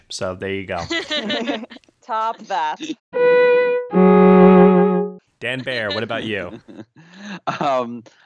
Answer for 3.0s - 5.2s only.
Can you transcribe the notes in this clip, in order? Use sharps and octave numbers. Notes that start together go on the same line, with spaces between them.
B4
F#3 G#4